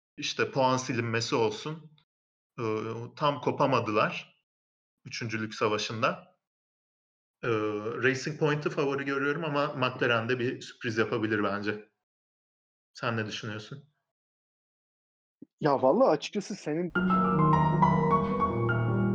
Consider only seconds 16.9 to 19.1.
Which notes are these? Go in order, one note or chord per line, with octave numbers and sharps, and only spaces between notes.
F#3 F6
E6
A#3
D6
D#3
C6
D#3 A#5
F#3
B5
A#3
G3 C#6
B3
C#6
A#2
A#2 F6
G3